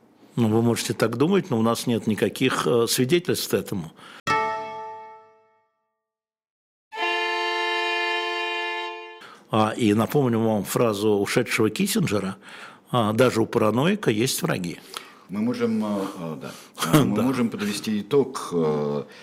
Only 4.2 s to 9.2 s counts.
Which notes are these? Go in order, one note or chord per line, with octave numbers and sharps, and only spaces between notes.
A4 E5 A5 D6 A#6
F4 A4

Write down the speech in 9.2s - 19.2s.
А, и напомню вам фразу ушедшего Киссинджера, а, даже у параноика есть враги. Мы можем, э, э, да, А, мы можем подвести итог э,